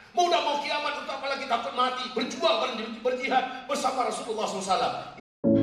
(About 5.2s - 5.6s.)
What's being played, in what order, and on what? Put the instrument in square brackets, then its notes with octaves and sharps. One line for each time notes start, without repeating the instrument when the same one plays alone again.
[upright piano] A2 E3 A3 C#4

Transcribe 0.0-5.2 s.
Mau udah mau kiamat untuk apa lagi takut mati, berjuang berjihad bersama Rasulullah SAW.